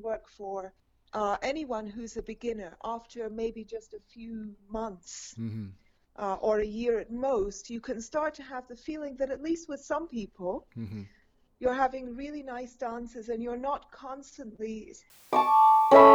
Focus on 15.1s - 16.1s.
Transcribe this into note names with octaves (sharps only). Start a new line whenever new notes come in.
A5 C#6 D6
C#4 A4 E5 B5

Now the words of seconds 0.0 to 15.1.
work for uh, anyone who's a beginner after maybe just a few months Mhm. uh, or a year at most. You can start to have the feeling that, at least with some people, Mhm. you're having really nice dances and you're not constantly